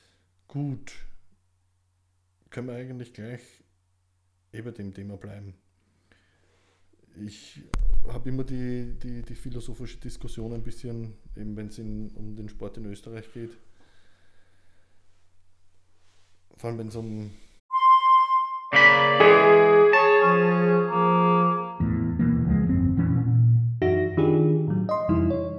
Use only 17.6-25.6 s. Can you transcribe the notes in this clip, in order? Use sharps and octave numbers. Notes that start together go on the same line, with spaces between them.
C6
C#3 A#3 D5 B5
E3 G#3 G#4
C#5 A5
F3 C#4
F3 A#3
E2 A2
D#1 B1 E3 A#3
C#2 F3 G#3
G1 F2 C4
F1 A#2 E3 C#4
A#2
F#2 E3 D#4 F#4 E5 A#6
D#3 D4 D#4 F4 G4 G#4
A2 F#3
D#5 C6
F2 C3 E3 G3 D#4 E4
C#5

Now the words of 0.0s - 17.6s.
Gut. Können wir eigentlich gleich eh bei dem Thema bleiben. Ich habe immer die, die, die philosophische Diskussion ein bisschen, eben wenn es um den Sport in Österreich geht. Vor allem wenn es um